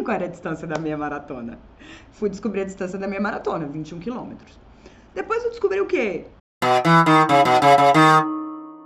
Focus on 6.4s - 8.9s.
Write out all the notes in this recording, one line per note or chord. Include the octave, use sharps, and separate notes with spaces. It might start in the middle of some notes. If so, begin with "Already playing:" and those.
B2
E3
D#3
C#3
B2
C#3
C#3
D#3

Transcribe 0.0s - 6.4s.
qual era a distância da meia maratona. Fui descobrir a distância da meia maratona, 21 quilômetros. Depois eu descobri o quê?